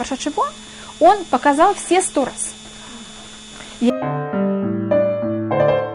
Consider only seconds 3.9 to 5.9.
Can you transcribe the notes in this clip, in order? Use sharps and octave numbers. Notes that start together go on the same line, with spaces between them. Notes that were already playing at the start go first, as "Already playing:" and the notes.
Already playing: C4 D#5
D3
G3
A2
D4 D5
A2
D3 C5
D5
C5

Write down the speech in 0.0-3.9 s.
Паша Шиво, он показал все сто раз. И